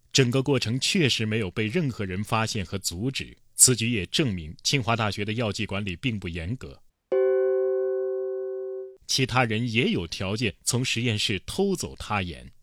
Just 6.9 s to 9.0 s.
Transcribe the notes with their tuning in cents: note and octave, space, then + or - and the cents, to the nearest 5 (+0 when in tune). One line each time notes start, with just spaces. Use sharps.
G4 -40 C5 +0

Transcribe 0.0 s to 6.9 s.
整个过程确实没有被任何人发现和阻止。此举也证明清华大学的药剂管理并不严格。